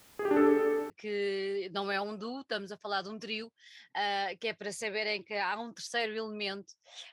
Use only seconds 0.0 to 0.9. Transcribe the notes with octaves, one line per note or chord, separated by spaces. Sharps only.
G#4
G4
D4
A4